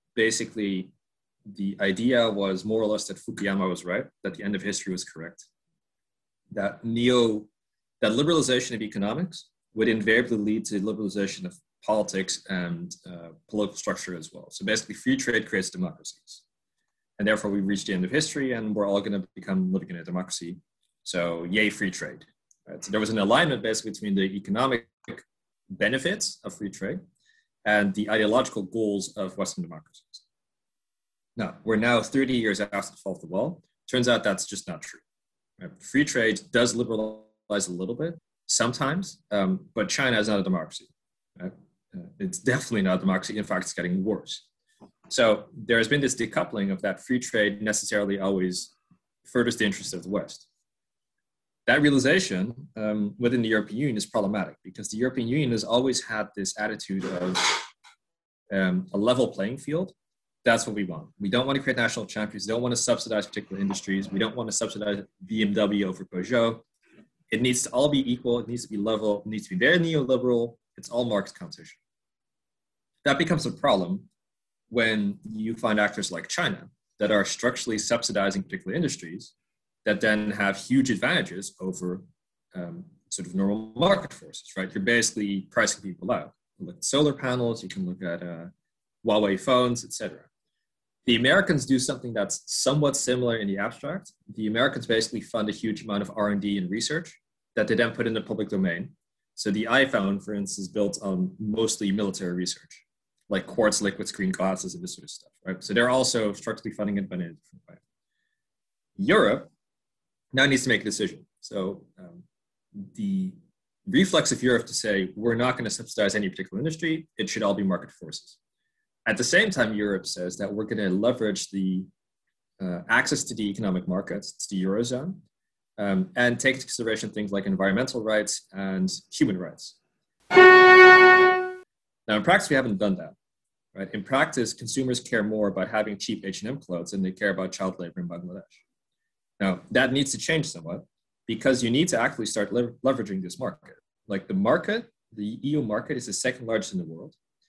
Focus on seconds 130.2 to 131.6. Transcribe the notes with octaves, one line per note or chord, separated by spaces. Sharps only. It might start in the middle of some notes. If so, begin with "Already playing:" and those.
F#4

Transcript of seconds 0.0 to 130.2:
basically the idea was more or less that Fukuyama was right, that the end of history was correct, that neo, that liberalization of economics would invariably lead to liberalization of politics and uh, political structure as well. So basically, free trade creates democracies, and therefore we've reached the end of history, and we're all going to become living in a democracy so yay, free trade. Right? So there was an alignment basically between the economic benefits of free trade and the ideological goals of Western democracies. Now, we're now 30 years after the fall of the wall. Turns out that's just not true. Free trade does liberalize a little bit sometimes, um, but China is not a democracy. Right? Uh, it's definitely not a democracy. In fact, it's getting worse. So there has been this decoupling of that free trade necessarily always furthers the interests of the West that realization um, within the European Union is problematic because the European Union has always had this attitude of um, a level playing field. That's what we want. We don't want to create national champions. We don't want to subsidize particular industries. We don't want to subsidize BMW over Peugeot. It needs to all be equal. It needs to be level. It needs to be very neoliberal. It's all market competition. That becomes a problem when you find actors like China that are structurally subsidizing particular industries that then have huge advantages over um, sort of normal market forces, right? You're basically pricing people out. You look at solar panels, you can look at uh, Huawei phones, etc. The Americans do something that's somewhat similar in the abstract. The Americans basically fund a huge amount of R&D and research that they then put in the public domain. So the iPhone, for instance, is built on mostly military research, like quartz liquid screen glasses and this sort of stuff, right? So they're also structurally funding it, but in a different way. Europe now needs to make a decision. So um, the reflex of Europe to say we're not going to subsidize any particular industry, it should all be market forces. At the same time, Europe says that we're going to leverage the uh, access to the economic markets, to the eurozone, um, and take into consideration things like environmental rights and human rights.